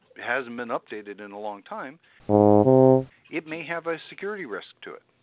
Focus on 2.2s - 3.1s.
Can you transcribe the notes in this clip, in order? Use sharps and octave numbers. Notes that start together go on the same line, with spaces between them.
G#2
C3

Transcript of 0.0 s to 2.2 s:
hasn't been updated in a long time